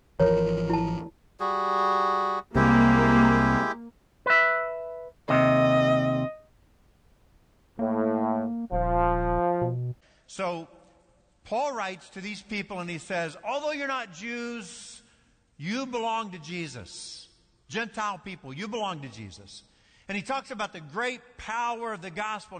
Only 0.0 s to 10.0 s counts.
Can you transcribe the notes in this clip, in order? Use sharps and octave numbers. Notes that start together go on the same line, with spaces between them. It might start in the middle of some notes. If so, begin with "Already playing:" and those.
G#1 E3 F3 A#4 C#5
E4 A5
G3 F#4 G#4
C2 C3 G#3 A#3 E4 G4
B4 E5
D#2 C3 D#5
A2 A#3
D#1 F3
B2